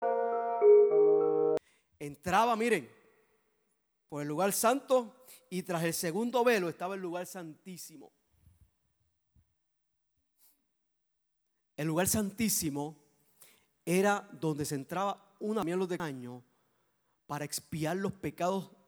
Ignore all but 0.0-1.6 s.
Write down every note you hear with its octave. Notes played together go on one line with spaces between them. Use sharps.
A#3 C5
A#4
G#4
D#3 G#4
A#4